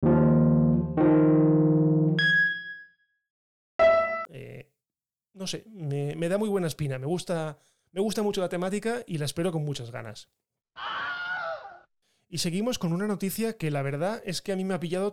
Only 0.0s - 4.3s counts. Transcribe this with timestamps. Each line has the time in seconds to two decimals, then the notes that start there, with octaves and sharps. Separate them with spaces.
0.03 D#2 F3
0.97 D#3 F3
2.19 G#6
3.79 E5